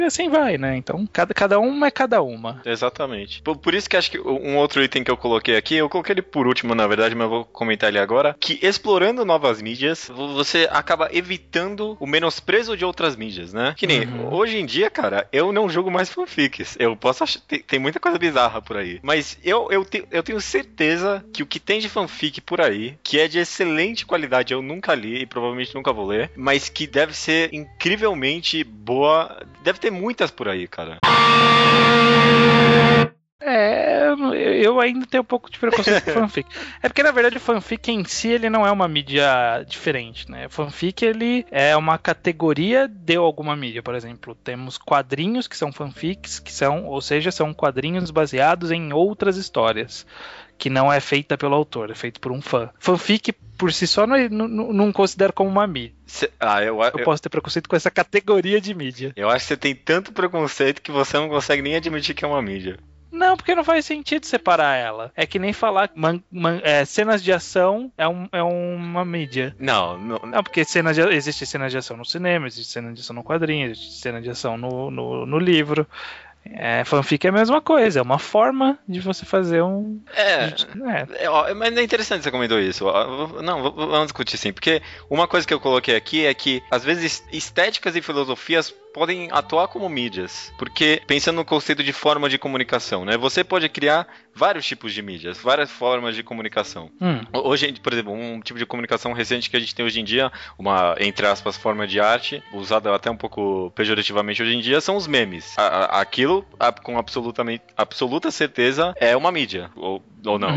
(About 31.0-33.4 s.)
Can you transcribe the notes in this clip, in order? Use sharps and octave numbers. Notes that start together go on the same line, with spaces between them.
D2 A#3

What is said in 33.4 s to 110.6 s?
É, eu ainda tenho um pouco de preconceito com fanfic. É porque, na verdade, o fanfic em si, ele não é uma mídia diferente, né? Fanfic, ele é uma categoria de alguma mídia, por exemplo. Temos quadrinhos que são fanfics, que são, ou seja, são quadrinhos baseados em outras histórias que não é feita pelo autor, é feito por um fã. Fanfic por si só não, não, não considero como uma mídia. Cê, ah, eu, eu, eu, posso ter preconceito com essa categoria de mídia. Eu acho que você tem tanto preconceito que você não consegue nem admitir que é uma mídia. Não, porque não faz sentido separar ela. É que nem falar man, man, é, cenas de ação é, um, é uma mídia. Não, não. Não, porque cenas de, existe cena de ação no cinema, existe cena de ação no quadrinho, existe cena de ação no, no, no livro. É, fanfic é a mesma coisa, é uma forma de você fazer um. É, é. é mas é interessante você comentou isso. Não, vamos discutir sim, porque uma coisa que eu coloquei aqui é que às vezes estéticas e filosofias podem atuar como mídias. Porque, pensando no conceito de forma de comunicação, né? Você pode criar vários tipos de mídias, várias formas de comunicação. Hum. Hoje, por exemplo, um tipo de comunicação recente que a gente tem hoje em dia, uma, entre aspas, forma de arte, usada até um pouco pejorativamente hoje em dia, são os memes. A, aquilo, a, com absolutamente, absoluta certeza, é uma mídia, ou, ou não.